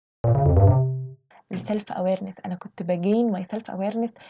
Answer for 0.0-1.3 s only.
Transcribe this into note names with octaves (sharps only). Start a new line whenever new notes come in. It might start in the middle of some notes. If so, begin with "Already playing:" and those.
A#2
C#3
F2
G2
C3